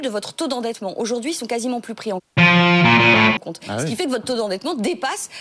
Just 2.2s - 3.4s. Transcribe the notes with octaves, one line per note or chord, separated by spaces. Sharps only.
F3
A#2
A#2
A2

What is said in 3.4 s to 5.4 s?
compte. Ah ce qui fait que votre taux d'endettement dépasse